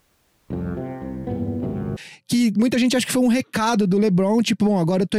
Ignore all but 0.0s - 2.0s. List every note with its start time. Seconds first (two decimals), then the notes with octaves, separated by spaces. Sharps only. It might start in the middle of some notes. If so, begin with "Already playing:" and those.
0.50 C2 F2
0.77 C3
1.02 C2
1.27 E2 G2 A#2 B3
1.62 G#1 C#2 F#2 C3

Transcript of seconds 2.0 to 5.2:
que muita gente acha que foi um recado do LeBron, tipo, bom, agora eu tô